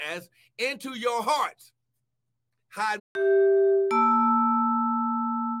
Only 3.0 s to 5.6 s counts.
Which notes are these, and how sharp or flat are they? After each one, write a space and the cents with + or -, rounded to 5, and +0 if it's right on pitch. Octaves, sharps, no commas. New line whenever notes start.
G4 +0 E5 +0
A#3 +0 A5 +0 E6 +0